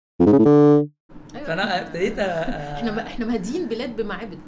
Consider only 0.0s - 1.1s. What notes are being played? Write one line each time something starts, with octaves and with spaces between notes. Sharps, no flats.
F2
G#2
C#3
A2
D3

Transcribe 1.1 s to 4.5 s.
أيوة. فأنا ابتديت آه، إحنا إحنا مهديين بلاد بمعابد.